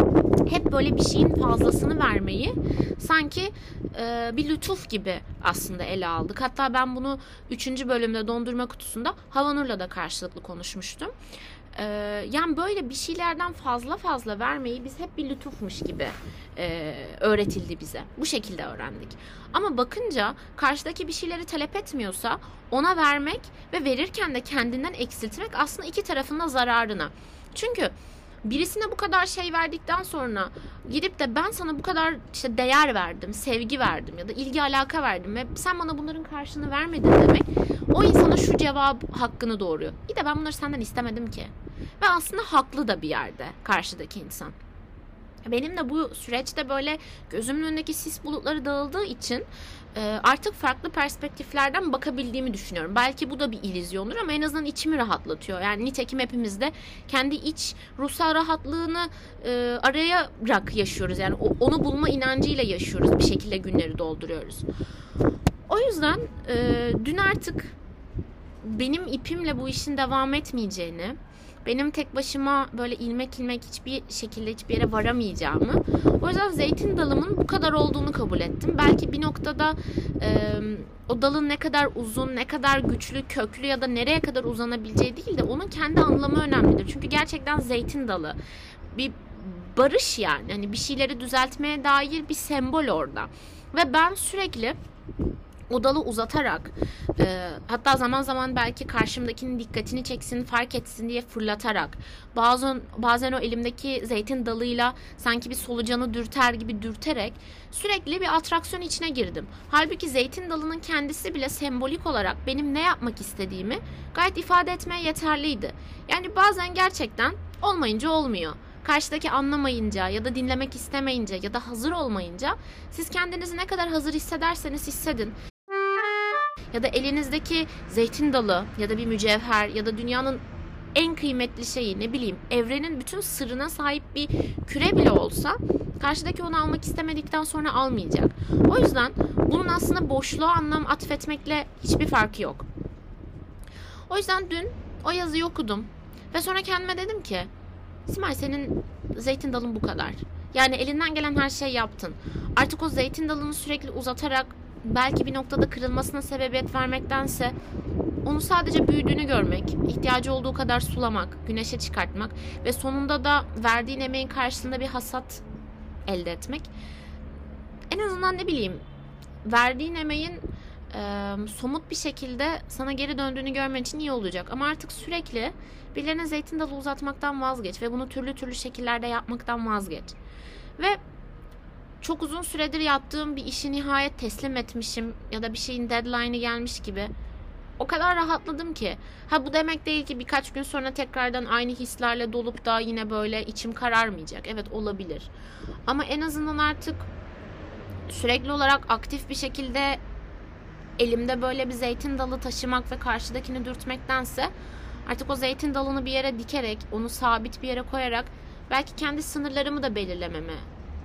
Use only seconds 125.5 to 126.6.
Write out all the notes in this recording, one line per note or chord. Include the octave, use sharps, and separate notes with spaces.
G4
A4
G#4
D5